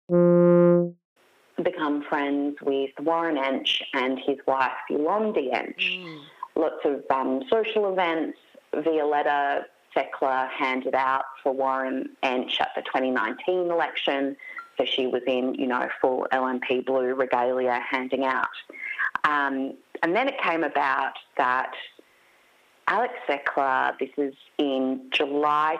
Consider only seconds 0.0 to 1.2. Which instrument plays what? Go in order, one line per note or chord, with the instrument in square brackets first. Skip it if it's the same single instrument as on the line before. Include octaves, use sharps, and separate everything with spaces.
[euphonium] F3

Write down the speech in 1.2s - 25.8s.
become friends with Warren Entsch and his wife, Yolandi Entsch. Lots of um, social events. Violetta Seckler handed out for Warren Entsch at the 2019 election. So she was in, you know, full LNP blue regalia handing out. Um, and then it came about that Alex Seckler, this is in July